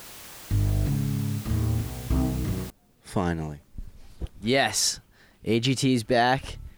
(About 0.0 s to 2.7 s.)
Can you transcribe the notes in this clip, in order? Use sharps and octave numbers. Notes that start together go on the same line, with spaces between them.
G1
G#2 C#3
D#2 A2
B1
B1 D#3
F#2 B2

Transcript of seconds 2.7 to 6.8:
finally. Yes, AGT's back.